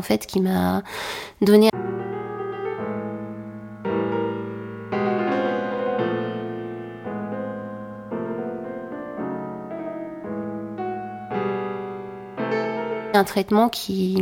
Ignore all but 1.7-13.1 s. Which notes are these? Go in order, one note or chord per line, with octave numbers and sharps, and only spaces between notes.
A#2 G3 F#4
F#4
G4
G#4
G#4
G4
G4
A4
A2 E3 G#3
A2 E3 G3 A#4
A#4
B2 G#3 G4
F#4
F4
C#4
C4
B3
B3
C4
B3
A#2 F3 A3
A2 E3 G#3 B3
C4
C3 F3 A3 A#3
A#3
B3
C4
D4
C#3 F#3 A3 D#4
E4
D#4
E4
A2 E3 G#3
F#4
B2 G3 G#4
C3 E3 A3
A4
A4
A#4
A4